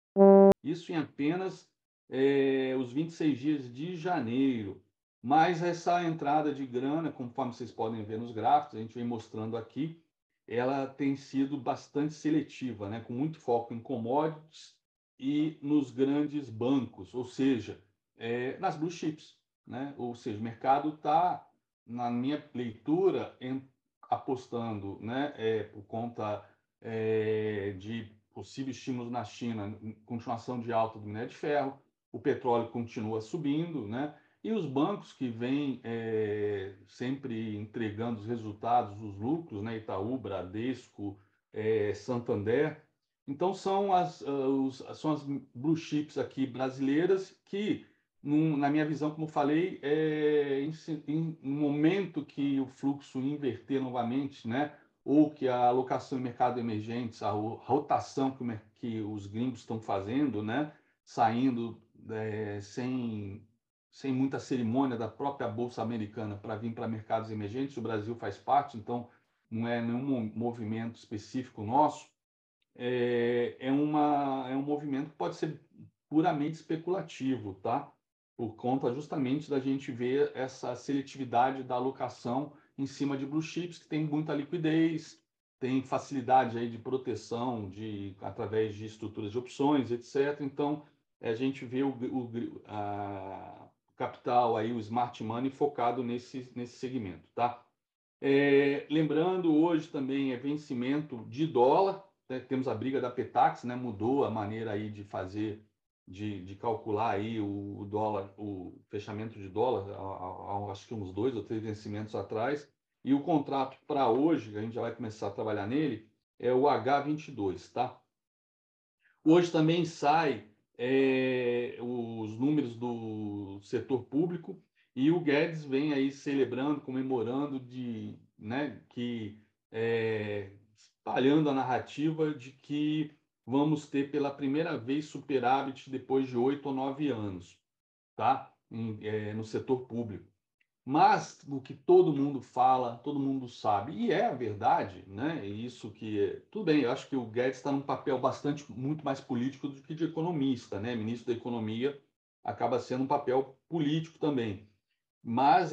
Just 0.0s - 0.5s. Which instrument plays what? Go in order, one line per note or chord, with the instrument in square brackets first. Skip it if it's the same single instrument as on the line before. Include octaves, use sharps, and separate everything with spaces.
[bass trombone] G3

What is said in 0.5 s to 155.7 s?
Isso em apenas é, os 26 dias de janeiro. Mas essa entrada de grana, conforme vocês podem ver nos gráficos, a gente vem mostrando aqui, ela tem sido bastante seletiva, né? com muito foco em commodities e nos grandes bancos, ou seja, é, nas blue chips. Né? Ou seja, o mercado está, na minha leitura, apostando, né, é, por conta é, de possíveis estímulos na China, continuação de alta do minério de ferro, o petróleo continua subindo, né, e os bancos que vêm é, sempre entregando os resultados, os lucros, né, Itaú, Bradesco, é, Santander, então são as, uh, os, são as blue chips aqui brasileiras que num, na minha visão, como falei, é, em, em um momento que o fluxo inverter novamente, né, ou que a alocação em mercado emergentes, a rotação que, o, que os gringos estão fazendo, né, saindo é, sem, sem muita cerimônia da própria Bolsa Americana para vir para mercados emergentes, o Brasil faz parte, então não é nenhum movimento específico nosso, é, é, uma, é um movimento que pode ser puramente especulativo, tá? Por conta justamente da gente ver essa seletividade da alocação em cima de blue chips, que tem muita liquidez, tem facilidade aí de proteção de, através de estruturas de opções, etc. Então, a gente vê o, o, a, capital, aí, o smart money focado nesse, nesse segmento. Tá? É, lembrando, hoje também é vencimento de dólar, né? temos a briga da Petax, né? mudou a maneira aí de fazer de, de, calcular aí o, dólar, o fechamento de dólar, acho que uns dois ou três vencimentos atrás, e o contrato para hoje, a gente já vai começar a trabalhar nele, é o H22, tá? Hoje também sai é, os números do setor público e o Guedes vem aí celebrando, comemorando de, né, que é, espalhando a narrativa de que vamos ter pela primeira vez superávit depois de oito ou nove anos, tá? Em, é, no setor público. Mas o que todo mundo fala, todo mundo sabe, e é a verdade, né? Isso que tudo bem. Eu acho que o Guedes está num papel bastante muito mais político do que de economista, né? Ministro da Economia acaba sendo um papel político também. Mas